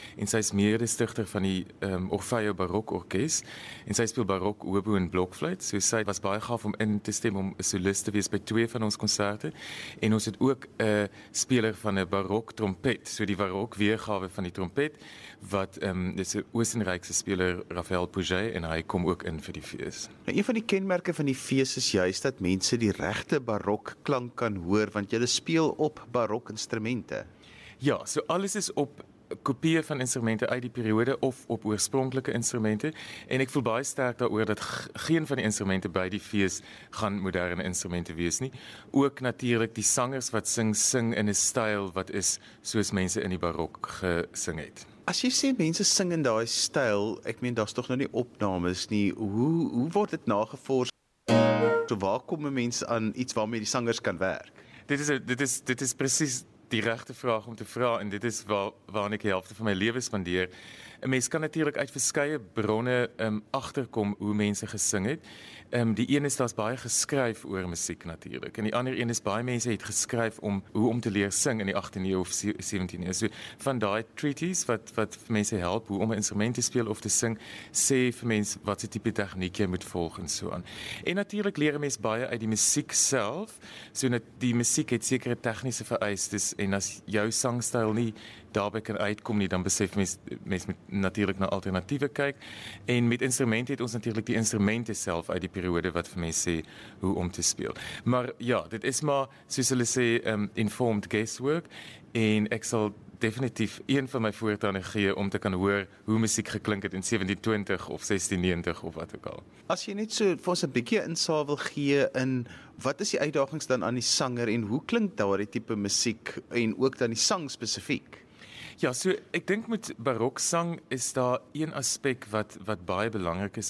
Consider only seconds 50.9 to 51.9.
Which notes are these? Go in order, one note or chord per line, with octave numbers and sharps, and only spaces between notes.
A#2 G#3 D#4 C#5
A#4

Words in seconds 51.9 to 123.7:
Waar kom mense aan iets waarmee die sangers kan werk? Dit is dit is dit is presies die regte vraag om te vra en dit is waar waar ek die helfte van my lewe spandeer. 'n Mens kan natuurlik uit verskeie bronne um agterkom hoe mense gesing het. Um die een is daar's baie geskryf oor musiek natuurlik en die ander een is baie mense het geskryf om hoe om te leer sing in die 18de eeu of 17de eeu. So van daai treaties wat wat mense help hoe om 'n instrument te speel of te sing, sê vir mense wat se tipe tegniek jy moet volg en so aan. En natuurlik leer mense baie uit die musiek self. So net die musiek het sekere tegniese vereistes en as jou sangstyl nie daarby kan uitkom nie, dan besef mens mens moet natuurlik na alternatiewe kyk. En met instrumente het ons natuurlik die instrumente self uit die periode wat vir mense sê hoe om te speel. Maar ja, dit is maar soos hulle sê um informed guesswork en ek sal definitief een van my voortande gee om te kan hoor hoe musiek geklink het in 1720 of 1690 of wat ook al. As jy net so vir ons 'n bietjie insaag wil gee in wat is die uitdagings dan aan die sanger en hoe klink daardie tipe musiek en ook dan die sang spesifiek? Ja, so ek dink met baroksang is daar een aspek wat wat baie belangrik is